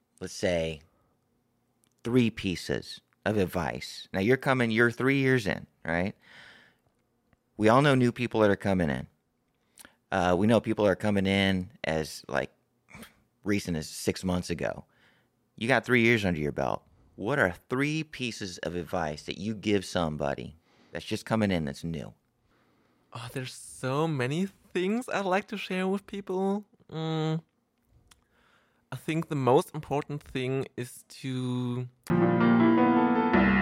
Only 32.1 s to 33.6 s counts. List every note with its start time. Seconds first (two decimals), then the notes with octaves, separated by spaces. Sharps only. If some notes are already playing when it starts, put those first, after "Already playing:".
Already playing: A#2 F3 G3
32.22 A#2
32.40 A#3
32.60 E4
32.77 B3
32.96 A4
33.15 A4
33.34 C2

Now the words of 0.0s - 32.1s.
let's say, three pieces of advice. Now you're coming, you're three years in, right? We all know new people that are coming in. Uh, we know people are coming in as like recent as six months ago. You got three years under your belt. What are three pieces of advice that you give somebody that's just coming in that's new? Oh, there's so many things I'd like to share with people. Mm. I think the most important thing is to